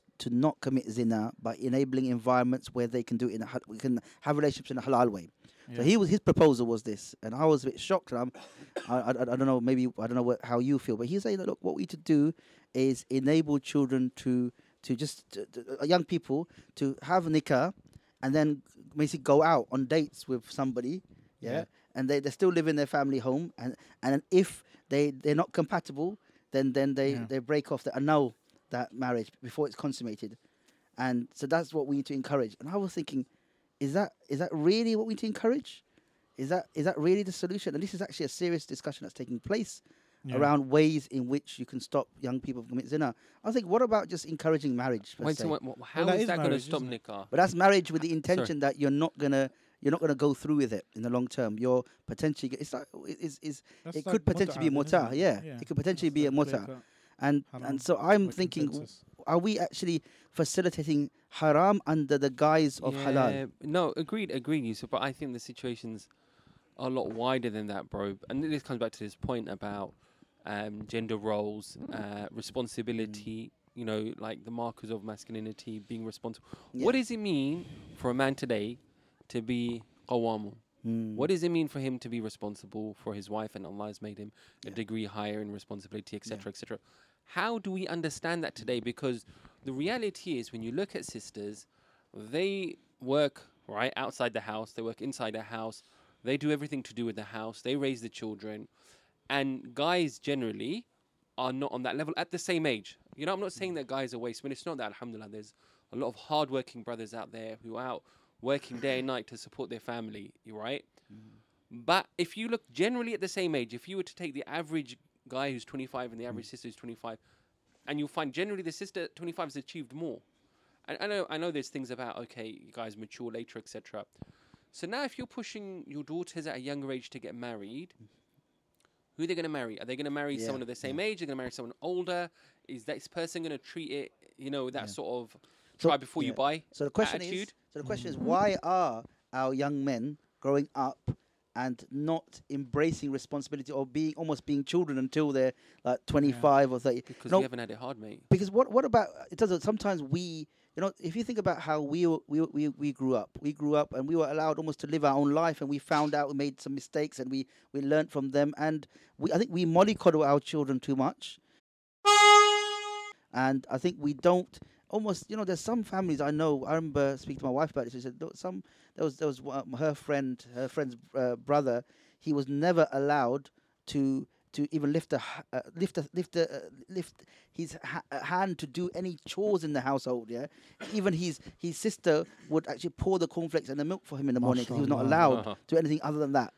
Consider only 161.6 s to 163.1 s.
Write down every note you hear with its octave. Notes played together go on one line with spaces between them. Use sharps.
G#4